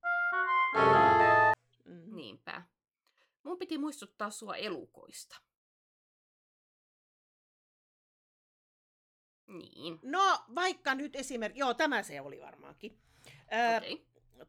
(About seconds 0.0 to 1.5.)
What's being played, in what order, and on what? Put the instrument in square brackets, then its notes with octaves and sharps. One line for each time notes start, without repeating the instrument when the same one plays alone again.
[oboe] F5
F#4
C6
[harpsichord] F#2 C3 G#3 [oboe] C#4 [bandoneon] A4
[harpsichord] F2 A2 [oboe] G#4
[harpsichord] A2 [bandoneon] D#5 A5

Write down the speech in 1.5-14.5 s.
Mm. Niinpä. Mun piti muistuttaa sua elukoista. Niin. No, vaikka nyt esimerkiksi, joo, tämä se oli varmaankin. Öö, okay.